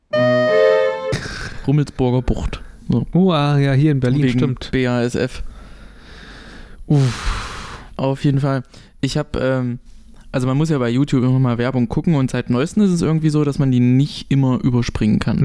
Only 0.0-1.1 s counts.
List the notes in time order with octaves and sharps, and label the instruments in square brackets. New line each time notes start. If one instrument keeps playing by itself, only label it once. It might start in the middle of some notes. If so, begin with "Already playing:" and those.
[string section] B2 [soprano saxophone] D#5
[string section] A4 C5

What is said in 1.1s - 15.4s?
Rummelsburger Bucht. Oh, ah, ja, hier in Berlin, Wegen stimmt. BASF. Uff. Auf jeden Fall. Ich habe, ähm, also man muss ja bei YouTube immer mal Werbung gucken und seit neuestem ist es irgendwie so, dass man die nicht immer überspringen kann.